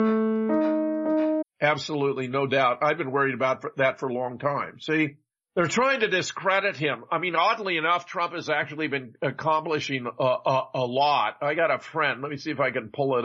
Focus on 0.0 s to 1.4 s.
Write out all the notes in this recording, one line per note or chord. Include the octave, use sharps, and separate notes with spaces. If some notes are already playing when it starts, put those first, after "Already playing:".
Already playing: A3
D#4
D#4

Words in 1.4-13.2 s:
absolutely. No doubt. I've been worried about that for a long time. See, they're trying to discredit him. I mean, oddly enough, Trump has actually been accomplishing a, a, a lot. I got a friend. Let me see if I can pull it